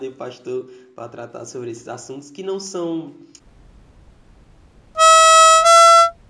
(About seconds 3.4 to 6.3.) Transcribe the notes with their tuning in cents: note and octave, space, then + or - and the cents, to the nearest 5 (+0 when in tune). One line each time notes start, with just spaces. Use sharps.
E5 -35
E5 +35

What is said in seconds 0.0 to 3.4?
o pastor para tratar sobre esses assuntos que não são